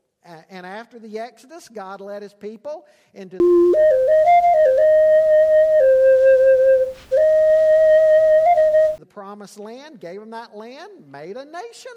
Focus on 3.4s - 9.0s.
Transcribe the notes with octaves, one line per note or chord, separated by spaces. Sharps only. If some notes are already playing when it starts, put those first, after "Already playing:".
Already playing: F4
D#5
C5
D#5
F5
F5
D#5
C5
D#5
C5
C5
D#5
F5
D#5
D#5